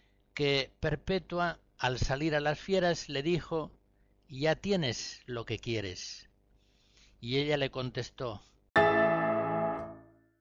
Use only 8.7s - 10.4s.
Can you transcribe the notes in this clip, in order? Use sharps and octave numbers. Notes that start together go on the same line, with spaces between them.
A1 G#4 E5 A6